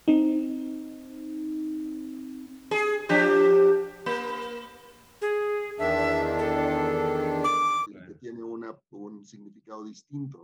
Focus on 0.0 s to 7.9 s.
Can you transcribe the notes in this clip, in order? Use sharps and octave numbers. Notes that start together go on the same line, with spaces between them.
C4 D#4
G#4
F3 D4 G4
A#3
G#4
E2 D#3 D4 E5
A4
D6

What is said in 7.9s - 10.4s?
y que tiene una, un significado distinto,